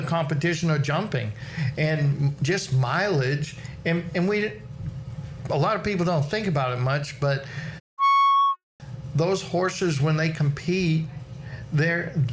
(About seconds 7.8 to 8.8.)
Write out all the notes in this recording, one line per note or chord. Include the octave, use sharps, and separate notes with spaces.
C#6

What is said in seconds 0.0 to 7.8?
competition or jumping. And just mileage and, and we a lot of people don't think about it much but